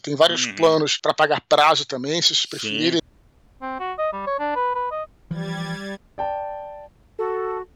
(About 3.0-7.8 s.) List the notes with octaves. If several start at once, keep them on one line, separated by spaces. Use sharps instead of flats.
C4
F#4
D#5
G3
C#5
D4
B4
B4
D#5
E3 F3 G3 G#6 A6
D5 G5 A5
F#4 A4